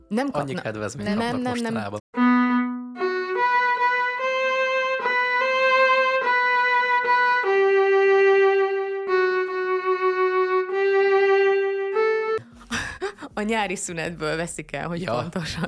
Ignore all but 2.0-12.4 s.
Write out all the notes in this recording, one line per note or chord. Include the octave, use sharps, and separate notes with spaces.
B3
F#4
B4
B4
C5
B4
C5
B4
B4
G4
F#4
F#4
G4
A4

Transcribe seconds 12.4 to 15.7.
Nem. A nyári szünetből veszik el, hogy ja, pontosan.